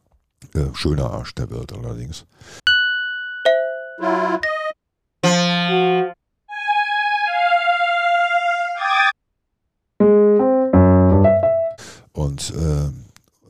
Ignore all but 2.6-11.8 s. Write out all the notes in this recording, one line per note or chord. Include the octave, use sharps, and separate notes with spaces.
F#6
C5 E5
F#3 E4 F4
D#5 A#6
F3
F#4
G#5
F5
G5 D6 D#6 G#6 A6
G#3
C4
F#2
G2
E5
E5